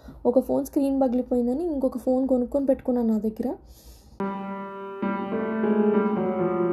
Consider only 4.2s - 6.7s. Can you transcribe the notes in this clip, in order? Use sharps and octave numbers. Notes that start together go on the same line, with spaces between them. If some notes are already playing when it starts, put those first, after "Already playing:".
Already playing: G3
G3
A3
G#3
G3
F#3
F3